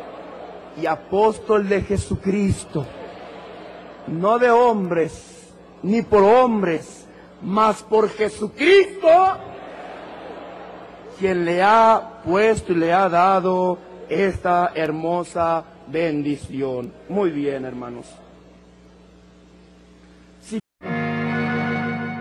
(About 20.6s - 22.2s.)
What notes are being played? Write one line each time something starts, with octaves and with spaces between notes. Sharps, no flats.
G#2 D#3 F#3 A#3 F4 F5
F#5